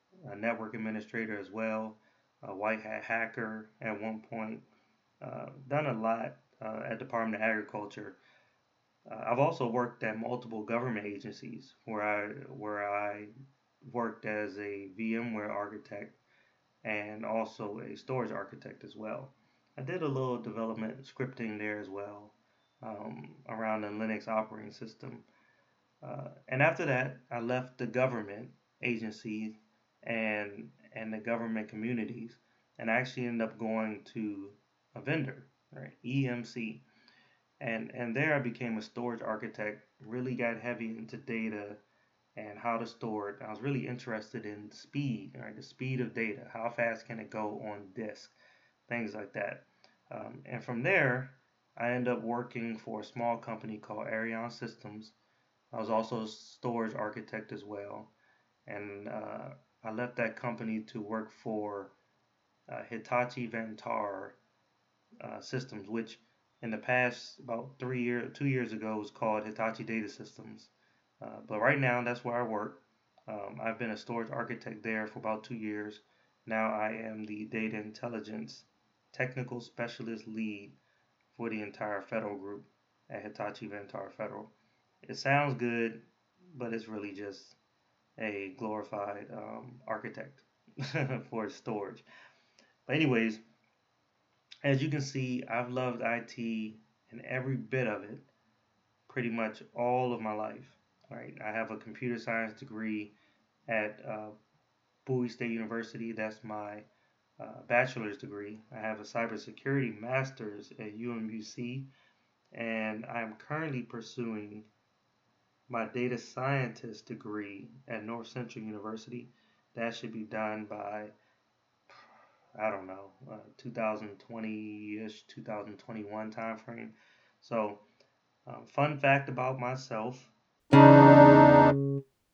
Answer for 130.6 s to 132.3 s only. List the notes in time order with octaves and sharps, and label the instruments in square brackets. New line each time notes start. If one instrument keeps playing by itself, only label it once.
[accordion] E2 D4 D#4 [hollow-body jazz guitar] C#3